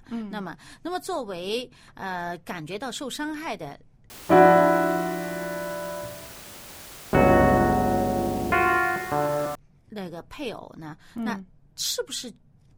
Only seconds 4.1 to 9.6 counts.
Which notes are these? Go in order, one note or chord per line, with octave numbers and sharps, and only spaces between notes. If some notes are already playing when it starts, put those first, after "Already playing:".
F3 D4 E4 F#4
G1 C#2 F#3 F#4
F4 F#4
D3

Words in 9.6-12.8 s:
那个配偶呢，那是不是